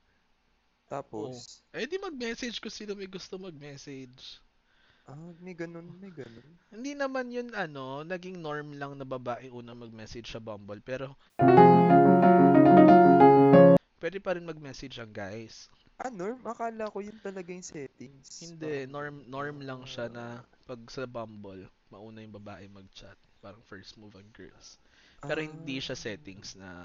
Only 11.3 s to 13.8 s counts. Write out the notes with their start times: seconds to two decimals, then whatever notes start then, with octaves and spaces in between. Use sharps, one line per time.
11.39 C3 F4
11.48 F#4
11.57 F3 G#4
11.73 G#3
11.89 C#3 F4
12.05 F#3
12.22 F#3 F4
12.38 C#3
12.54 C#3 D#4
12.65 F4
12.71 F#3
12.77 D#4
12.88 F#3 F4
13.05 C#3
13.20 C#3 G#4
13.37 C#3
13.53 F3 C#5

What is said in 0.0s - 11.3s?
Tapos, Eh di mag-message ko sino may gusto mag-message. ah, may ganun, may ganun. Hindi naman yun ano, naging norm lang na babae una mag-message sa Bumble, pero